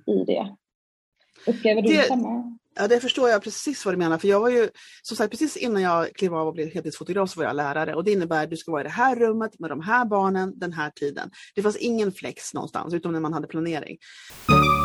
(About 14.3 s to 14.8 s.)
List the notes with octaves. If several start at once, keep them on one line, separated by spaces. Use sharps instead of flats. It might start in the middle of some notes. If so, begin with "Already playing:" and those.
D2 D3 F#3 D#6
D6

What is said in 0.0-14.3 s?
i det. Upplever du det, samma? Ja, det förstår jag precis vad du menar. För jag var ju, som sagt, precis innan jag klev av och blev heltidsfotograf så var jag lärare och det innebär att du ska vara i det här rummet med de här barnen den här tiden. Det fanns ingen flex någonstans utom när man hade planering.